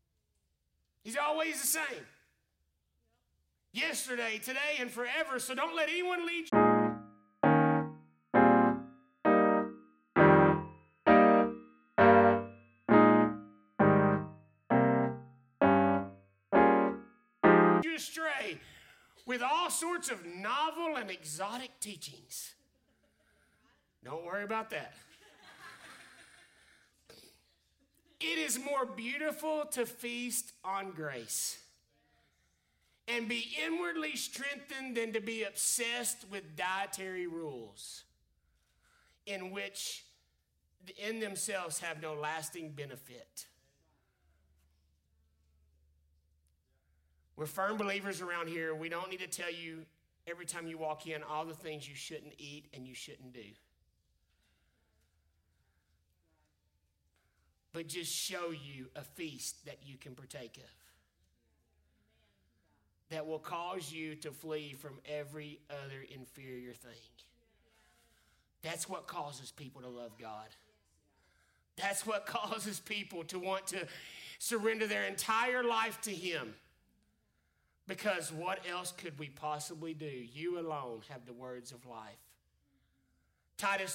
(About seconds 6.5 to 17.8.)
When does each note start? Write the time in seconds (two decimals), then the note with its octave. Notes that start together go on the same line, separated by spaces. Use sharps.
6.52 A#2 G#3 D#4 G#4
7.43 D#3 A#3 C#4
8.34 A#2 G3 C4 F4 G#4
9.25 G3 A#3 D#4
10.16 F2 D#3 G3
11.07 G3 A#3 D#4 A#4
11.98 G2 G3 A#3
12.89 A#2 G#3 D#4
13.79 G#2 D#3 G3
14.70 C3 G3 A#3
15.61 G2 G3 C#4
16.52 G3 A#3 C#4 F4 G#4
17.43 F3 G#3 D#4 G4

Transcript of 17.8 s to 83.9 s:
you astray with all sorts of novel and exotic teachings. Don't worry about that. It is more beautiful to feast on grace and be inwardly strengthened than to be obsessed with dietary rules in which in themselves have no lasting benefit. We're firm believers around here. We don't need to tell you every time you walk in all the things you shouldn't eat and you shouldn't do. But just show you a feast that you can partake of that will cause you to flee from every other inferior thing. That's what causes people to love God. That's what causes people to want to surrender their entire life to Him. Because what else could we possibly do? You alone have the words of life. Titus